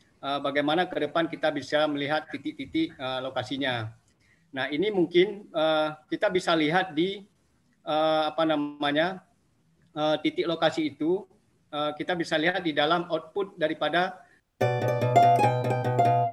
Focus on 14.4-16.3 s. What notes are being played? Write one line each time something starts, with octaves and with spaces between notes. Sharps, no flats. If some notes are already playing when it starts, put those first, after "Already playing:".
B2 D5
B2
D5
B2
F5
B2
G#5
B2 G5
B2
G5
B2
F5
B2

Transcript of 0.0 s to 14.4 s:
uh, bagaimana ke depan kita bisa melihat titik-titik uh, lokasinya. Nah, ini mungkin uh, kita bisa lihat di uh, apa namanya uh, titik lokasi itu uh, kita bisa lihat di dalam output daripada